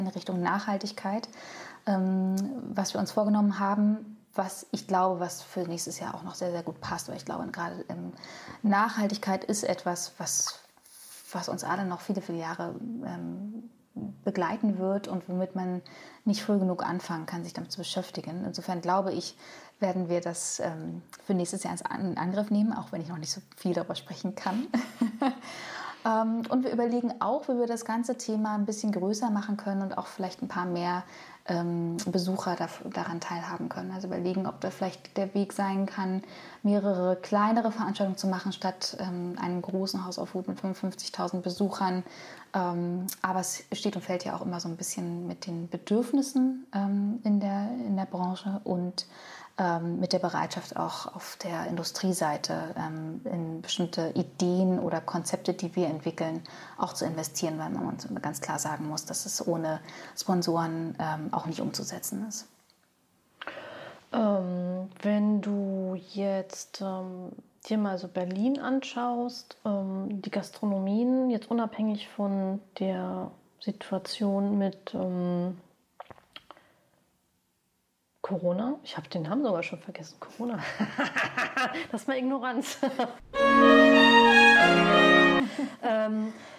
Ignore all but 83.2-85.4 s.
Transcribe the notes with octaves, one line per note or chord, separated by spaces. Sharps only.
D#3 A#3 C#4 C#5
D#5
A#5
G#5
F3 G#3 C#4 F5
D#5